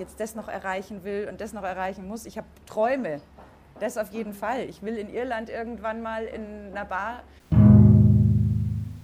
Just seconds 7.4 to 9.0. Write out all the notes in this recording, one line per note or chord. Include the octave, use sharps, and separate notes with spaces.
D#2 G#2 B2